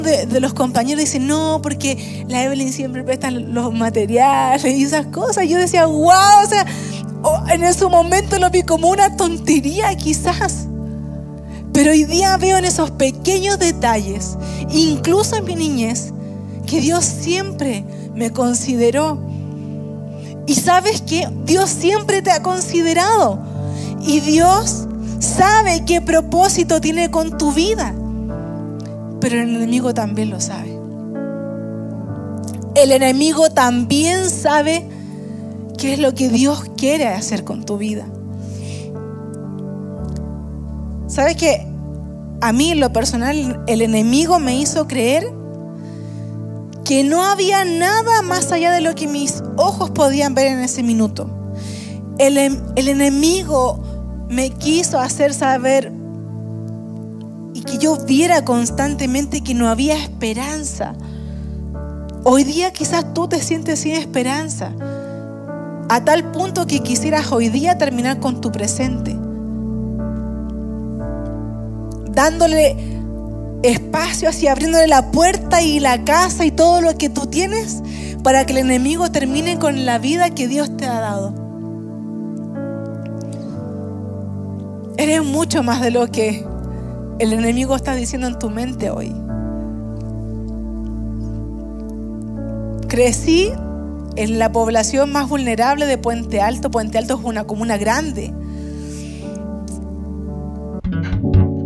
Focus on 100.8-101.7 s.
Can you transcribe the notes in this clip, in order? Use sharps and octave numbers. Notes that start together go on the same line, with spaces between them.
F#3
F#2 E3
G#2
D3 A3 C#4 F#4
F#2